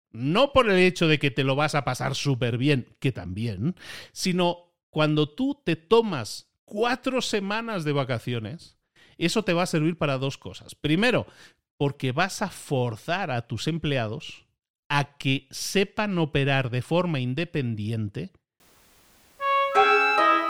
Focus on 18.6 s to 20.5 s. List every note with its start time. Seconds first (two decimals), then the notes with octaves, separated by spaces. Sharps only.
19.41 C#5
19.75 C#4 G#4 G5 E6
20.18 E4 D#5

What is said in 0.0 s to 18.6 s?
no por el hecho de que te lo vas a pasar súper bien, que también, sino cuando tú te tomas cuatro semanas de vacaciones, eso te va a servir para dos cosas. Primero, porque vas a forzar a tus empleados a que sepan operar de forma independiente